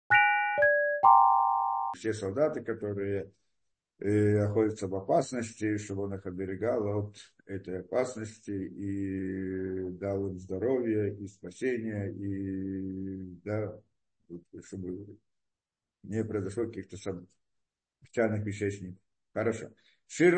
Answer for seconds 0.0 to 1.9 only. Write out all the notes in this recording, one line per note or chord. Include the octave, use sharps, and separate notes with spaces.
G#5 F#6 A#6 B6 D7 F7
D5 G#6
G5 G#5 A#5 C6 D6